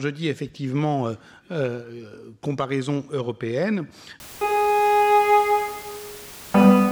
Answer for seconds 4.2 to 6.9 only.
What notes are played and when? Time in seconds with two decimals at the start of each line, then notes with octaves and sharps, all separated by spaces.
4.42 G#4
6.54 G3 B3